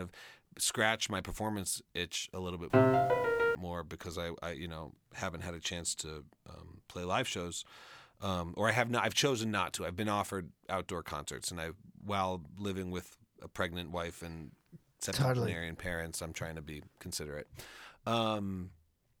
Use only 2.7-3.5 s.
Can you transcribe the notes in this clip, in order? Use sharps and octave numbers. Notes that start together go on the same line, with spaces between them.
C3
F5
B4
A#4
A#4